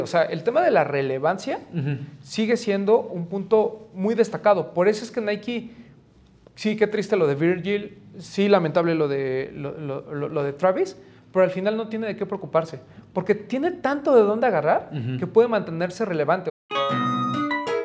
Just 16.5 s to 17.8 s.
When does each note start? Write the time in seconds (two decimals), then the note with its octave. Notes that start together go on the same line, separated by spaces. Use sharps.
16.71 G#4 C#5 D#6
16.89 C2 B2
17.34 D4
17.51 B5
17.67 E4 G#4 A#4